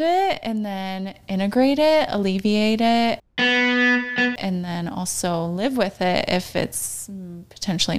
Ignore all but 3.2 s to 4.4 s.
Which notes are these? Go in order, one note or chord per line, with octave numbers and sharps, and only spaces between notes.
B3
B3